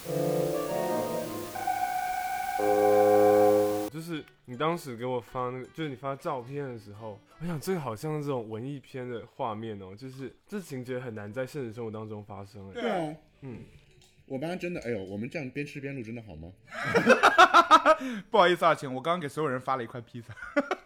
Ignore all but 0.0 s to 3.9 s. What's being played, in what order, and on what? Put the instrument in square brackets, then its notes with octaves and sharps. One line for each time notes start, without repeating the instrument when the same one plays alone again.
[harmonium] D3 E3 F3
C#5 D5
F3 A3 F#4 A#5
A#2 A#3 D#4 C5 D#5
E3
G#2 F4
[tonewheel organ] F#5 G5
[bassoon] G#2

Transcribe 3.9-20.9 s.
就是你当时给我发那个，就是你发照片的时候，我想这个好像这种文艺片的画面哦，就是这情节很难在现实生活当中发生。哎，对啊，嗯，我妈真的，哎呦，我们这样边吃边录真的好吗？不好意思啊，亲，我刚刚给所有人发了一块披萨。